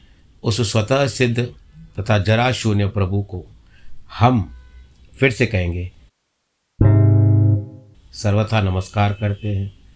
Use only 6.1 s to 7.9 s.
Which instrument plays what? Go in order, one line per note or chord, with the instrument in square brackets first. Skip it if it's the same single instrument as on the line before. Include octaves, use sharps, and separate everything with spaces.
[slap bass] G#2 C3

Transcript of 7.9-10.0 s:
सर्वथा नमस्कार करते हैं,